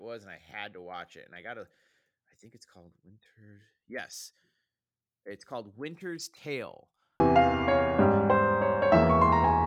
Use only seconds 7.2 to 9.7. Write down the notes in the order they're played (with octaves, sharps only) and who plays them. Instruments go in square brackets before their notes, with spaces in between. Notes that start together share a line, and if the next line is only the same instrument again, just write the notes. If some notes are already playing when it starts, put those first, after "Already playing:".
Already playing: [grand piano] E2 C3 E3 G#5
F5
C#5
G#2 G3 C#4
C5
C#5
C#5
E1 E2 E3 A#3 E5
C#6
C6
A#5
G#5